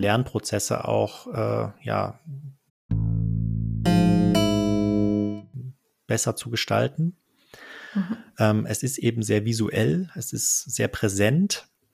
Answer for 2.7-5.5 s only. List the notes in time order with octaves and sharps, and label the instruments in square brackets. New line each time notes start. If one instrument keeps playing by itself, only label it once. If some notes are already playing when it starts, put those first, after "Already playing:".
[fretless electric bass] A1
[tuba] G#2 [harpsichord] F3
[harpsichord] E4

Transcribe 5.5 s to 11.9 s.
besser zu gestalten. Mhm. Ähm, es ist eben sehr visuell, es ist sehr präsent